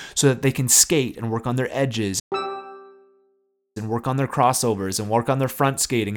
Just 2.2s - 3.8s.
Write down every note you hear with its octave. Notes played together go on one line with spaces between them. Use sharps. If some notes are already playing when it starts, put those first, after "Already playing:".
G4 E6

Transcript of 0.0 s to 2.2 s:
so that they can skate and work on their edges